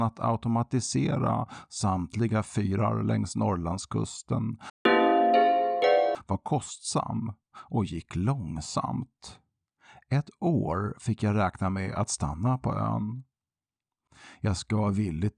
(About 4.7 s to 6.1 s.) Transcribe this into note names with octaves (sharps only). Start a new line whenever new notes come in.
F3 A#3 C#4 E4 G4 B4
G#4 C5 F5
E3 G#4 B4 D5 F#5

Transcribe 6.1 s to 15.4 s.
var kostsam och gick långsamt. Ett år fick jag räkna med att stanna på ön. Jag ska villigt